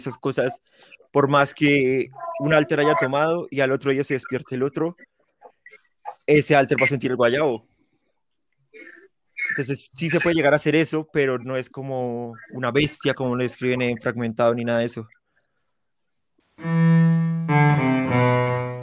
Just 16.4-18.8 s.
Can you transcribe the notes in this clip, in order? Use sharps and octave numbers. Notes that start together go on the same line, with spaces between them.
E3
D3
C3
B2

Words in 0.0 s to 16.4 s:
esas cosas, por más que un alter haya tomado y al otro día se despierte el otro, ese alter va a sentir el guayao. Entonces sí se puede llegar a hacer eso, pero no es como una bestia, como lo describen en Fragmentado, ni nada de eso.